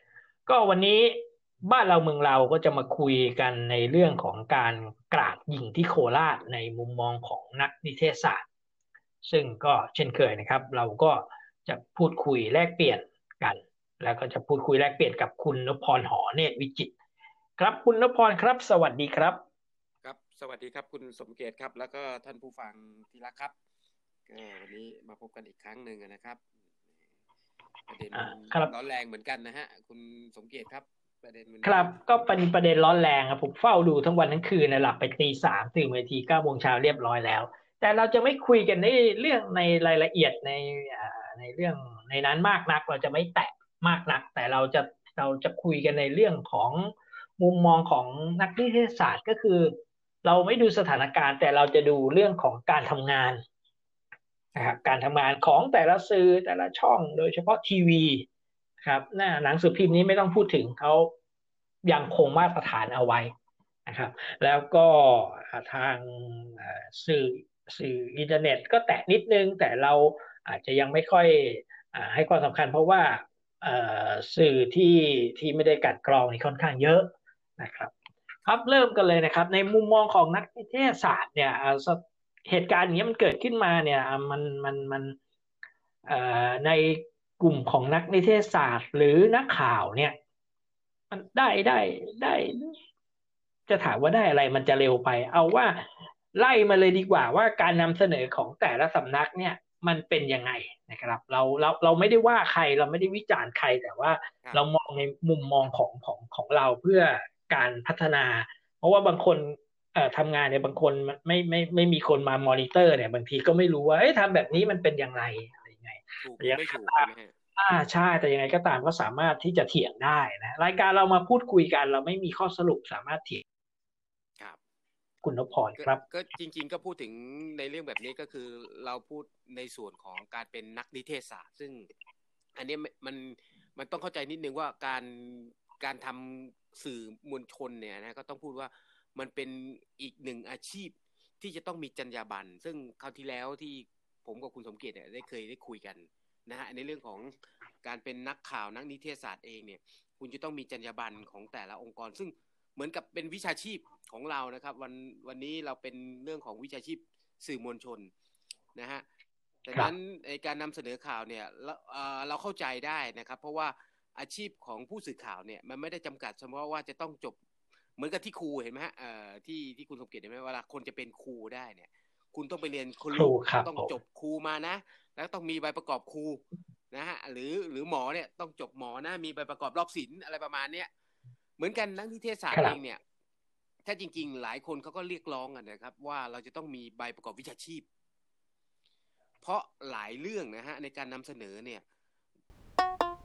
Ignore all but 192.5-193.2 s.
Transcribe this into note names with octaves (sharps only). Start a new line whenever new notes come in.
F#4
F4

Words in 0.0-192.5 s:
ก็วันนี้บ้านเราเมืองเราก็จะมาคุยกันในเรื่องของการกราดยิงที่โคราชในมุมมองของนักนิเทศศาสตร์ซึ่งก็เช่นเคยนะครับ เราก็จะพูดคุยแลกเปลี่ยนกันแล้วก็จะพูดคุยแลกเปลี่ยนกับคุณนพรหอเนตรวิจิตครับคุณนพรครับ สวัสดีครับสวัสดีครับคุณสมเกียรติครับ แล้วก็ท่านผู้ฟังที่รักครับก็วันนี้มาพบกันอีกครั้งหนึ่งนะครับประเด็นร้อนแรงเหมือนกันนะฮะ คุณสมเกียรติครับประเด็นครับก็เป็นประเด็นร้อนแรงครับผมเฝ้าดูทั้งวันทั้งคืนนะหลับไปตีสามตื่นเวทีเก้าโมงเช้าเรียบร้อยแล้วแต่เราจะไม่คุยกันในเรื่องในรายละเอียดในในเรื่องในนั้นมากนัก เราจะไม่แตะมากนัก แต่เราจะเราจะคุยกันในเรื่องของมุมมองของนักนิเทศศาสตร์ก็คือเราไม่ดูสถานการณ์ แต่เราจะดูเรื่องของการทำงานนะครับการทำงานของแต่ละสื่อแต่ละช่อง โดยเฉพาะทีวีครับหน้าหนังสือพิมพ์นี้ไม่ต้องพูดถึงเขายังคงมาตรฐานเอาไว้นะครับแล้วก็ทางสื่อสื่ออินเทอร์เน็ต ก็แตะนิดนึง แต่เราอาจจะยังไม่ค่อยอให้ความสำคัญเพราะว่าสื่อที่ที่ไม่ได้กัดกรองนี่ค่อนข้างเยอะนะครับครับเริ่มกันเลยนะครับ ในมุมมองของนักนิเทศศาสตร์เนี่ยเหตุการณ์นี้มันเกิดขึ้นมาเนี่ยมันมันมันในกลุ่มของนักนิเทศศาสตร์ หรือนักข่าวเนี่ยมันได้ได้ได้จะถามว่าได้อะไรมันจะเร็วไป เอาว่าไล่มาเลยดีกว่าว่าการนำเสนอของแต่ละสำนักเนี่ยมันเป็นยังไงนะครับ เราเราเราไม่ได้ว่าใครเราไม่ได้วิจารณ์ใครแต่ว่าเรามองในมุมมองของของของเราเพื่อการพัฒนาเพราะว่าบางคนเอ่อทำงานเนี่ยบางคนไม่ไม่ไม่มีคนมามอนิเตอร์เนี่ยบางทีก็ไม่รู้ว่าเอ้ยทำแบบนี้มันเป็นยังไงอะไรยังไงไม่ถูกอ่าใช่แต่ยังไงก็ตามก็สามารถที่จะเถียงได้นะรายการเรามาพูดคุยกัน เราไม่มีข้อสรุปสามารถเถียงครับคุณนพพรครับ ก็จริง ๆ ก็พูดถึงในเรื่องแบบนี้ก็คือเราพูดในส่วนของการเป็นนักนิเทศศาสตร์ ซึ่งอันนี้มันมันต้องเข้าใจนิดนึงว่าการการทำสื่อมวลชนเนี่ยนะก็ต้องพูดว่ามันเป็นอีกหนึ่งอาชีพที่จะต้องมีจรรยาบรรณซึ่งคราวที่แล้วที่ผมกับคุณสมเกียรติเนี่ยได้เคยได้คุยกันนะฮะในเรื่องของการเป็นนักข่าวนักนิเทศศาสตร์เองเนี่ยคุณจะต้องมีจรรยาบรรณของแต่ละองค์กร ซึ่งเหมือนกับเป็นวิชาชีพของเรานะครับ วันวันนี้เราเป็นเรื่องของวิชาชีพสื่อมวลชนนะฮะแต่นั้นในการนำเสนอข่าวเนี่ยเราเข้าใจได้นะครับ เพราะว่าอาชีพของผู้สื่อข่าวเนี่ยมันไม่ได้จำกัดเฉพาะว่าจะต้องจบเหมือนกับที่ครูเห็นไหมฮะที่ที่คุณสมเกียรติเห็นไหมเวลาคนจะเป็นครูได้เนี่ยคุณต้องไปเรียนครูต้องจบครูมานะแล้วต้องมีใบประกอบครูนะฮะหรือหรือหมอเนี่ยต้องจบหมอนะมีใบประกอบรอบศิลป์อะไรประมาณเนี้ยเหมือนกันนักนิเทศศาสตร์เองเนี่ยถ้าจริง ๆ หลายคนเขาก็เรียกร้องกันนะครับ ว่าเราจะต้องมีใบประกอบวิชาชีพเพราะหลายเรื่องนะฮะในการนำเสนอเนี่ย